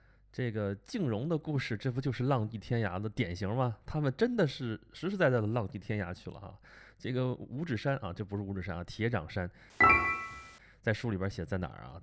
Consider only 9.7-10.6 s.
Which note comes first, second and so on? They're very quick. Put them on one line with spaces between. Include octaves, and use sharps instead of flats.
B6 E6 C#6 D7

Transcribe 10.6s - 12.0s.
在书里边写在哪儿啊？